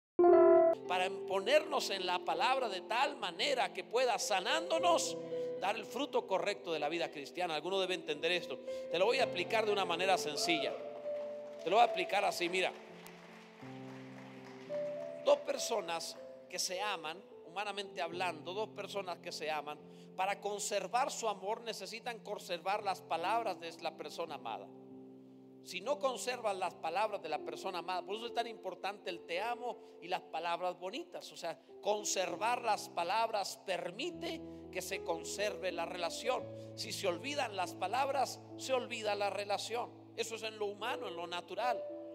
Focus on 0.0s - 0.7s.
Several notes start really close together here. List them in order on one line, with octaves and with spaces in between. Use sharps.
F4 F5 G4 E5